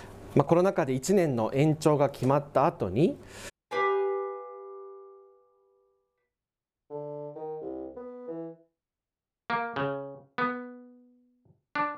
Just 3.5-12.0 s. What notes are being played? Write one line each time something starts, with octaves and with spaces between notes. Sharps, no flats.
G4 B4 F5 G#5
D3
D#3
C2
B3
E3
A#3
C#3
B3
D4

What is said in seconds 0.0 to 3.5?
まあ、コロナ禍で1年の延長が決まった後に